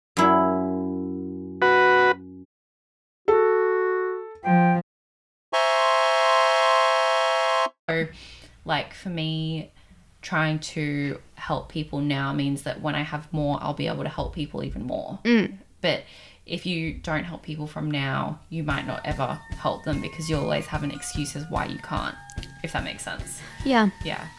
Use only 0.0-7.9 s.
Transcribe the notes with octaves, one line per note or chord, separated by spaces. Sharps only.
F#2 E4
F#4 B4
F#4 A4
F3 G5
C5 E5 G#5 A#5 C6 C#6